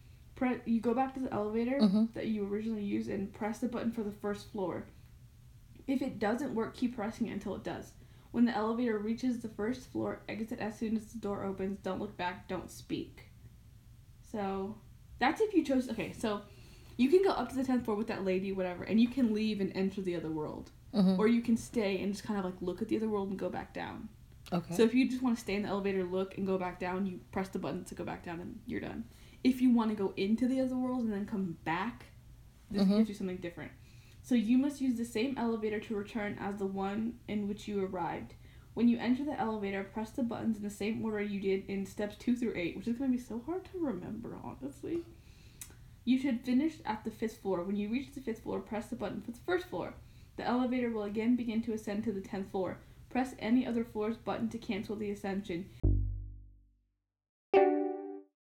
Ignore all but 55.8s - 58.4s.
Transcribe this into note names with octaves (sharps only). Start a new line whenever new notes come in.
G1
D4 F#4 G4